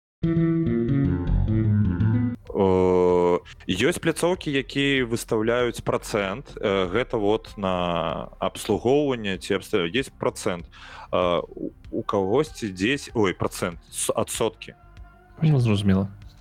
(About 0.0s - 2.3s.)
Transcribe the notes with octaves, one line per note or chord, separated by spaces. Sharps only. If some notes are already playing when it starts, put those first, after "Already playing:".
E3
E3
A#2
C#3
F2
F#1
A2
G#2
F2
A2
B3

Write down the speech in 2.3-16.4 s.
ёсць пляцоўкі якія выставляюць процент гэта вот на абслугоўванне ці абста есть процент у кагосьці 10 ой процент адсоткі. Ну, зразумела.